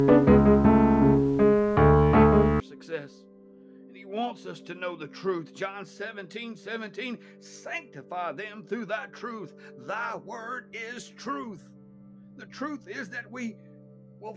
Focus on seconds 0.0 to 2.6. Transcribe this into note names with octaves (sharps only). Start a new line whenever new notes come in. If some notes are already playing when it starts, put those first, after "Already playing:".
Already playing: C#3
B3 D4
C#2 G#3 B3
G#3
C#2 A3
C#3
G#3
D2
D2 A3
G#3